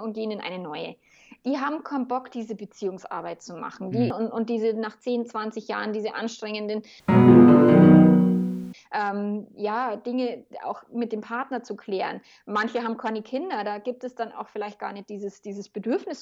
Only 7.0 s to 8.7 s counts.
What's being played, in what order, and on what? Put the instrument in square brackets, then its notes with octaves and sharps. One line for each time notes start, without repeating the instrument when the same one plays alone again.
[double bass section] B2 G#3 B3 [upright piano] F#3
[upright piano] F3
D3
[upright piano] D#3 [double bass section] F#3 B3
[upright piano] D#3